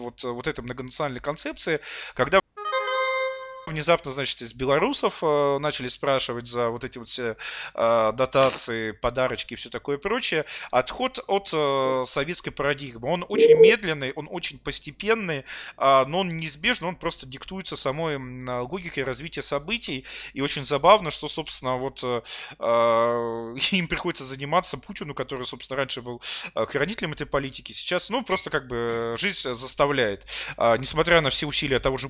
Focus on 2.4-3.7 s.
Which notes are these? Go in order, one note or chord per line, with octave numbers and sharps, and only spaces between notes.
G#4
D#5
C5
G#4
C5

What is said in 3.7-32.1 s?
внезапно, значит, из белорусов э, начали спрашивать за вот эти вот все э, дотации, подарочки и все такое прочее, отход от э, советской парадигмы. Он очень медленный, он очень постепенный, э, но он неизбежно, он просто диктуется самой логикой развития событий, и очень забавно, что, собственно, вот э им приходится заниматься Путину, который, собственно, раньше был хранителем этой политики, сейчас, ну, просто как бы жизнь заставляет, а, несмотря на все усилия того же